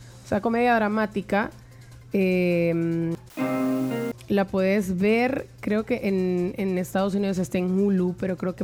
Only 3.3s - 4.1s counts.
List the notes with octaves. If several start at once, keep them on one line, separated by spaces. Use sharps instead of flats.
C3 C4 D#4
A#3